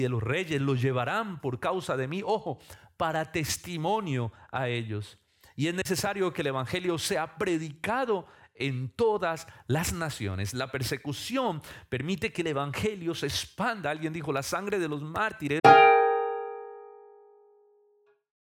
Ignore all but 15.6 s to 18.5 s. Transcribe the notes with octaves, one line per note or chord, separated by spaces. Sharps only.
G#4 A#4 G5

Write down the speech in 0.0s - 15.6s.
de los reyes los llevarán por causa de mí, ojo, para testimonio a ellos. Y es necesario que el Evangelio sea predicado en todas las naciones. La persecución permite que el Evangelio se expanda. Alguien dijo, la sangre de los mártires